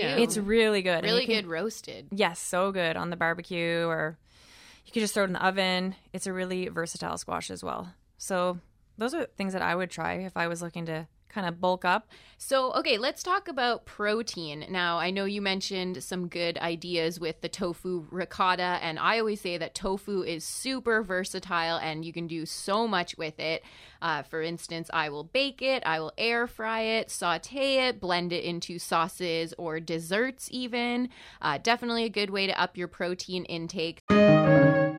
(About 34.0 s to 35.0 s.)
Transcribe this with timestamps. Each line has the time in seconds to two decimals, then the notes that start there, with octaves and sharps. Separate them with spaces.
34.10 G#3 D#5
34.28 D#3
34.46 D#3 C#5
34.55 C#3
34.62 D#3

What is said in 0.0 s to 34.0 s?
It's really good. And Really can- good roasted. Yes, so good on the barbecue or you could just throw it in the oven. It's a really versatile squash as well. So those are things that I would try if I was looking to kind of bulk up. So, okay, let's talk about protein. Now, I know you mentioned some good ideas with the tofu ricotta, and I always say that tofu is super versatile and you can do so much with it. Uh, for instance, I will bake it, I will air fry it, saute it, blend it into sauces or desserts, even. Uh, definitely a good way to up your protein intake.